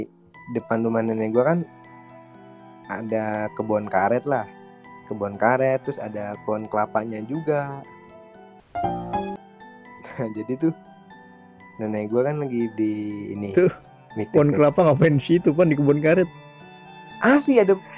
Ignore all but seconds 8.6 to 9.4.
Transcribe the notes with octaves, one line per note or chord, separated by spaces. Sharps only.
F5
A#1 G5
G3 G#5